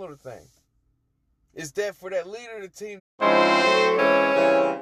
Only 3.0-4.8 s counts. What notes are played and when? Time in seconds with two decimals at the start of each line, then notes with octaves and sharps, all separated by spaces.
3.21 G#2 F3 G#3 C4 C#4 E4 C5
3.59 A2 F#3 A3
3.96 E3 G#3 C4 C#4 E4 C#5
4.34 C#3 E3 G3 C4 E4